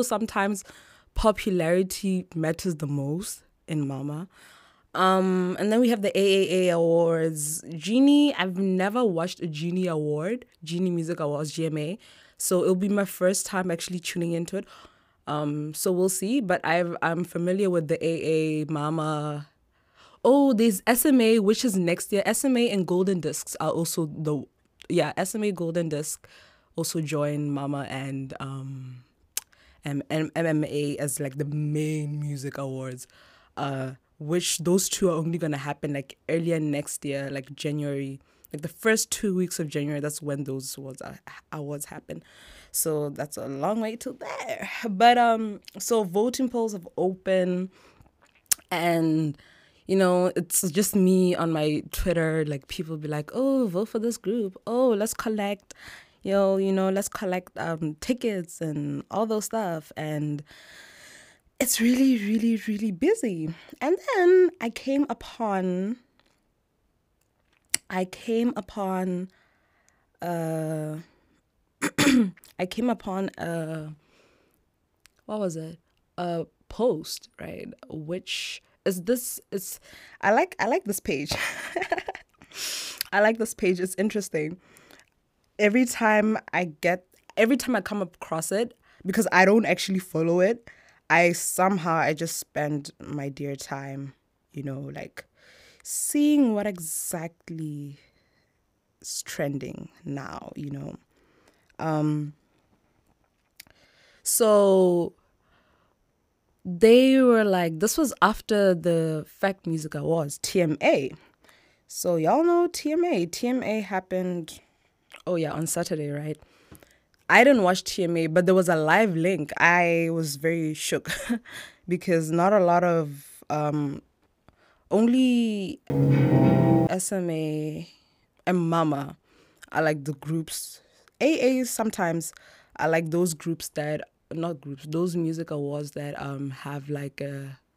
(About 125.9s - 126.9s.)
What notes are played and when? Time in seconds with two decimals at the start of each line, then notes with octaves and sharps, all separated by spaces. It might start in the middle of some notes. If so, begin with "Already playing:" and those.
Already playing: C#2
125.99 F1
126.15 F1
126.32 C2
126.48 E3